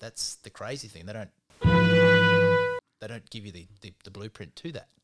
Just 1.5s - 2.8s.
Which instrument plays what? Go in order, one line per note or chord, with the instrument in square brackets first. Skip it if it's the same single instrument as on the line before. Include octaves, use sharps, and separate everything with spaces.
[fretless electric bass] G#2 E3 F3 [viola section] B4